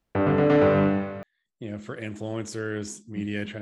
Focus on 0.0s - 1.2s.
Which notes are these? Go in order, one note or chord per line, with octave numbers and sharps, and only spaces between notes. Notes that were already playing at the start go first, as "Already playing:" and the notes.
G2
D3
D3
D3
G2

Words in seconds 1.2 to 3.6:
you know for influencers, media trying